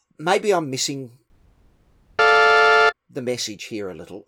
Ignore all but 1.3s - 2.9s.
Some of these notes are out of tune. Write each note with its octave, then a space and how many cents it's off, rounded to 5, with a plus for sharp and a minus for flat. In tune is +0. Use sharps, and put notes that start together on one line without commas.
A4 -5 D5 +0 F5 +0